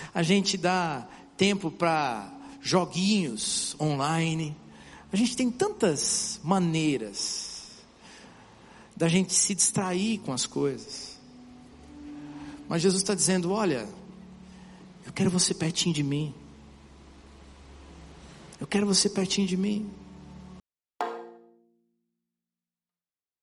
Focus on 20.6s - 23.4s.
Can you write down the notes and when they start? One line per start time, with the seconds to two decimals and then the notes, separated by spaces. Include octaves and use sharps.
21.01 F3 A#3